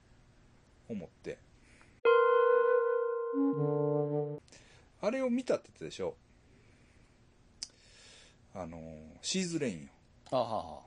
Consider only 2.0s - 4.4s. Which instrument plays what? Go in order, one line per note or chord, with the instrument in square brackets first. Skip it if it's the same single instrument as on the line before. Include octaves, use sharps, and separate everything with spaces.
[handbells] A#4 C6 [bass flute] B4
[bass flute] C#4
D3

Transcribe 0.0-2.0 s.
思って。